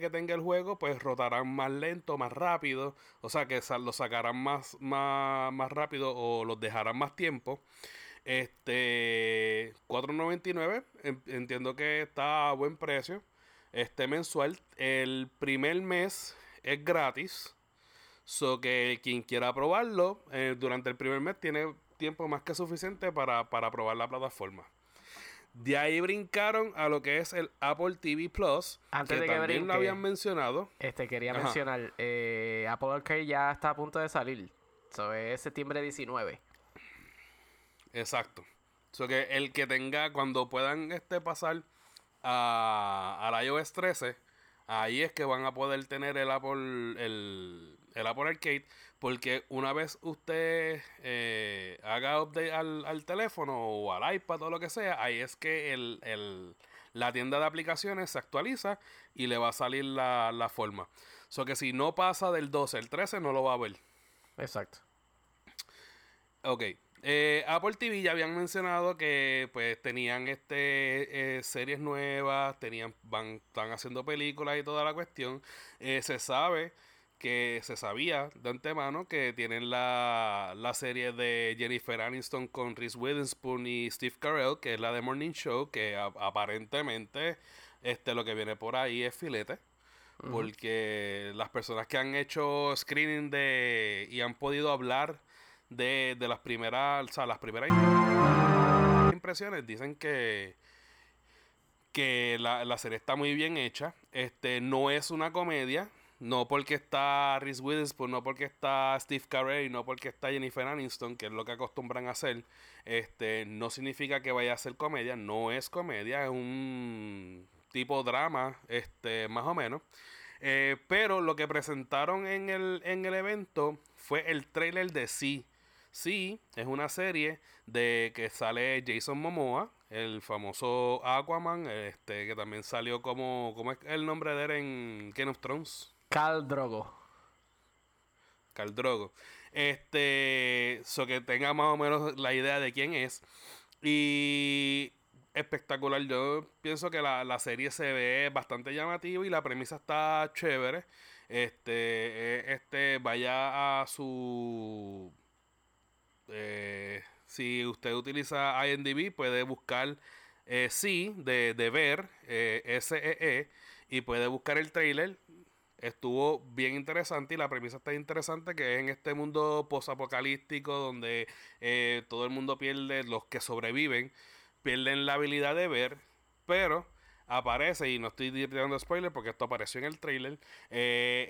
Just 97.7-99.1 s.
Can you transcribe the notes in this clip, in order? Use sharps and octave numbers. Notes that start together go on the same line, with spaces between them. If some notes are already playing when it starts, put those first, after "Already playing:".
Already playing: A2 F3 C6
D#2 D3 G3 D#6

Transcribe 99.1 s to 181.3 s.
impresiones dicen que que la, la serie está muy bien hecha. Este no es una comedia, no porque está Reese Witherspoon, no porque está Steve Carell, no porque está Jennifer Aniston, que es lo que acostumbran a hacer, este, no significa que vaya a ser comedia, no es comedia, es un tipo drama, este, más o menos. Eh, pero lo que presentaron en el, en el evento fue el trailer de Sí. Sí, es una serie de que sale Jason Momoa, el famoso Aquaman, este, que también salió como, ¿cómo es el nombre de él en Game of Thrones? Cal Drogo. Cal Drogo. Este, so que tenga más o menos la idea de quién es. Y espectacular. Yo pienso que la, serie se ve bastante llamativa y la premisa está chévere. Este, eh, este, vaya a su. Eh, si usted utiliza IMDb, puede buscar eh, sí de, de ver, eh, SEE, e, y puede buscar el trailer. Estuvo bien interesante y la premisa está interesante que es en este mundo posapocalíptico donde todo el mundo pierde, los que sobreviven pierden la habilidad de ver, pero aparece, y no estoy tirando spoiler porque esto apareció en el trailer, eh,